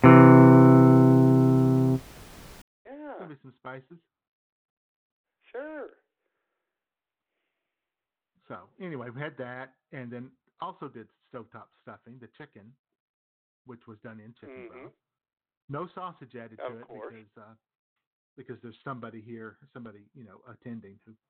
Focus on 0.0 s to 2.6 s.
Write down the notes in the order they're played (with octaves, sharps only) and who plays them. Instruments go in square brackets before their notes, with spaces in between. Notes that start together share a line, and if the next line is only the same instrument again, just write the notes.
[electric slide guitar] C3 E3